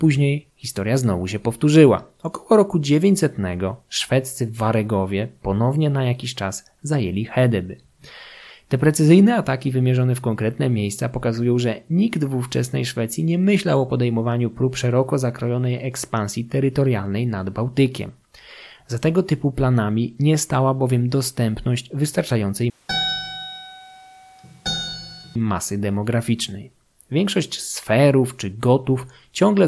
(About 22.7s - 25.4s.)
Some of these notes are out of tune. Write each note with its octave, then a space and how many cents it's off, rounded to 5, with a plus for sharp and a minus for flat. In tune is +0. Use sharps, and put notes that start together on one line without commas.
F#5 +35
F#5 -10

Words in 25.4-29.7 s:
masy demograficznej. Większość sferów czy gotów ciągle